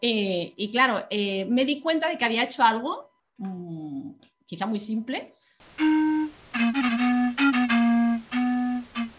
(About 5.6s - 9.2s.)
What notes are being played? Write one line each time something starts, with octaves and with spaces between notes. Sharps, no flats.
D#4
B3
A#3
C#4
B3
A#3
B3
C#4
B3
A#3
B3
A#3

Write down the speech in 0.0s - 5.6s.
Eh, y claro, eh, me di cuenta de que había hecho algo, mm, quizá muy simple,